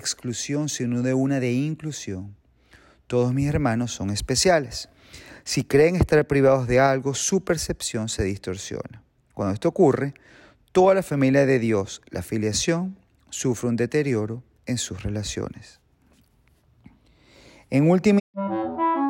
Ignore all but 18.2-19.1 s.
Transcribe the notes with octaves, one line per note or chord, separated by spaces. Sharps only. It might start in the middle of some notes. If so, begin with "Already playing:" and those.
G3
A2
E2
E4
C#4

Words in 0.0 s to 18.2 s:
exclusión, sino de una de inclusión. Todos mis hermanos son especiales. Si creen estar privados de algo, su percepción se distorsiona. Cuando esto ocurre, toda la familia de Dios, la filiación, sufre un deterioro en sus relaciones. En última